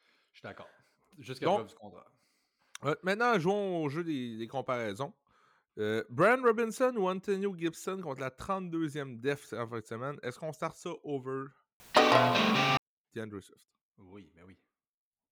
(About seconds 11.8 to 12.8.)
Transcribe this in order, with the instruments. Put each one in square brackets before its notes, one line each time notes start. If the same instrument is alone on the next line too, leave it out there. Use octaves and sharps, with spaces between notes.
[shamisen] D3 B3 D#5 [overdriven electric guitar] F#4 G4
[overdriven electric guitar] B2 [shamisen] F3 E5
[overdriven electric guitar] G3 A3
C#3 G4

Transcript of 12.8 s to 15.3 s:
DeAndre Swift? Oui, mais oui.